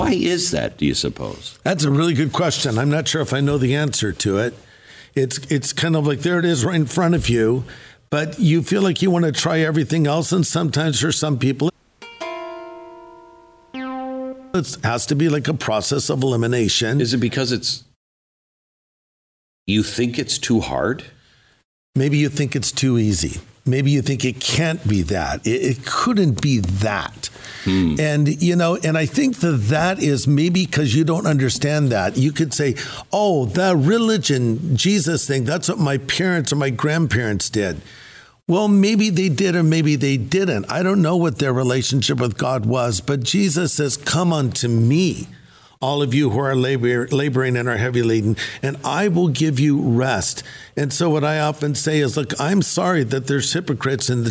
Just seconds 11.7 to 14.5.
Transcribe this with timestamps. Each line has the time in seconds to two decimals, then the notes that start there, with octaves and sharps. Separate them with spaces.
12.02 A#4
12.20 E4 F4 A#4
13.74 C4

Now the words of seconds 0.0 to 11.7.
why is that, do you suppose? That's a really good question. I'm not sure if I know the answer to it. It's it's kind of like there it is right in front of you, but you feel like you want to try everything else, and sometimes for some people